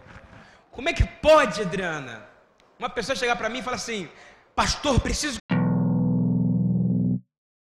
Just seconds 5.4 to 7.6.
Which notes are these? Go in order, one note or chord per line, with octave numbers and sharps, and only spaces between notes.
B1 E2